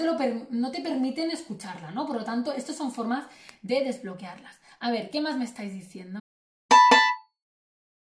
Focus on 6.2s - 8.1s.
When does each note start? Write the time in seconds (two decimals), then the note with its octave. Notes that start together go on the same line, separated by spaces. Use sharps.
6.71 A5 B5
6.91 A5 B5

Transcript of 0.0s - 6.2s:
lo no te permiten escucharla, ¿no? Por lo tanto, estas son formas de desbloquearlas. A ver, ¿qué más me estáis diciendo?